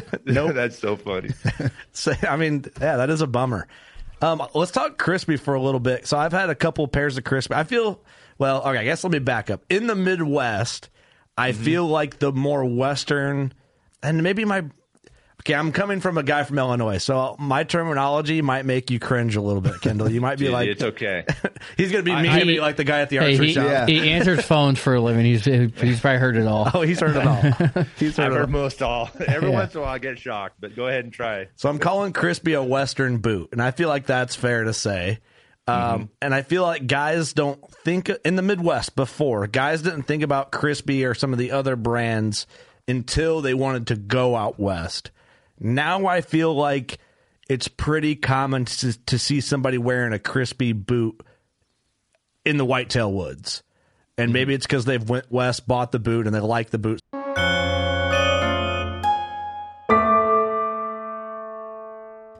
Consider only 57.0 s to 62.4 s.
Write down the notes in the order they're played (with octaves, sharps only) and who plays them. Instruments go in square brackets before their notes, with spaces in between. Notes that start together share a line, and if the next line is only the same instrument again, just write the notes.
[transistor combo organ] C#4
[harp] F2 [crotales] F#6 C#7 G7
[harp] C#5 D5 [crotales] D#6 D#7 G7
[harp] A3 F4
[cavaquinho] G#5
[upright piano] A3 D6 B6